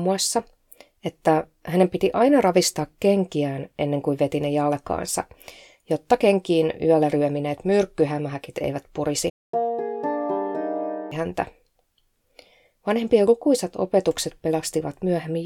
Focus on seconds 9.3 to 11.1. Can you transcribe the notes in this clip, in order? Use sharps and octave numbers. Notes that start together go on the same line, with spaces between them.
A#3
G#4
D4
G3
D#4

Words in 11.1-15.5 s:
häntä. Vanhempien lukuisat opetukset pelastivat myöhemmin